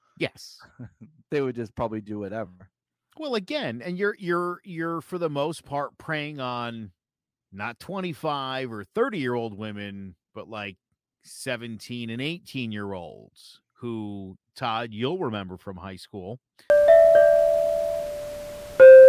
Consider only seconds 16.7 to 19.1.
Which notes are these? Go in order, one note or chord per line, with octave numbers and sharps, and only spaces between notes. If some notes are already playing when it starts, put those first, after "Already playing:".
Already playing: D5
E5
D5
C5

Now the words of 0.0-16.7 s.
yes They would just probably do whatever. well again and you're you're you're for the most part preying on not 25 or 30 year old women but like 17 and 18 year olds who todd you'll remember from high school